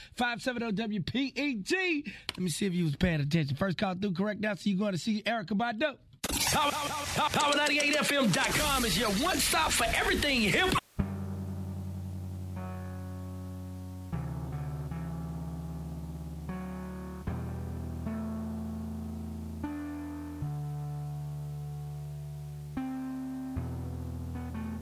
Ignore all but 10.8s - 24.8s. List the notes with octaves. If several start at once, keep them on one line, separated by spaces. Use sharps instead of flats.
F#2 D3 G3
F#3
D2 C3 E3
D3
E3
F#3
E2 B2 G3
A3
D4
D2 D3
C4
E2 B2
B3
A3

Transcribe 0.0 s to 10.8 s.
Five seven oh zero WPEG. Let me see if you was paying attention. First call through correct now, so you're going to see Erykah Badu. Power98FM.com is your one stop for everything hip.